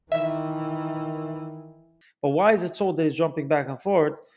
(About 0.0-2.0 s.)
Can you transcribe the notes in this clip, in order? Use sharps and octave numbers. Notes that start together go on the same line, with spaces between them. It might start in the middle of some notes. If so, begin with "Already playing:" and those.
D#3 E3 E5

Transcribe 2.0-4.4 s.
But why is it so that he's jumping back and forth?